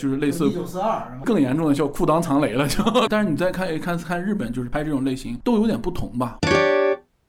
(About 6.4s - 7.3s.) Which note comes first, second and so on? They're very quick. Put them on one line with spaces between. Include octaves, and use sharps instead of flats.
D4 C#5 G4 D5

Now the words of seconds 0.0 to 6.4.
就是类似九四二？更严重的叫裤裆藏雷了，就。但是你再看看看日本，就是拍这种类型都有点不同吧。